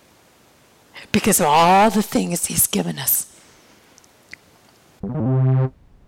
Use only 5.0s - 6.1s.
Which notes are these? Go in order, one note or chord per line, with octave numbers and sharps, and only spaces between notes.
G2
B2
D#3
A2
C3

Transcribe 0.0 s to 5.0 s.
because of all the things he's given us.